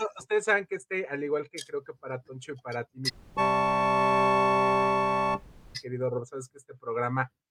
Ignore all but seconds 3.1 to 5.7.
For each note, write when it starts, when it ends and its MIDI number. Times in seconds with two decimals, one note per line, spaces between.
3.37 5.34 48
3.37 5.34 55
3.37 5.34 81
3.37 5.34 85